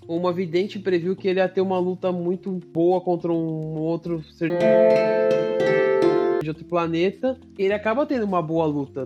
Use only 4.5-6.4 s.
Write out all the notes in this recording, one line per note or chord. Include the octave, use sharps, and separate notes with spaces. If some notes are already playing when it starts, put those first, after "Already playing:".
Already playing: F3
A3
C5
A4
C5
G4
A4
F4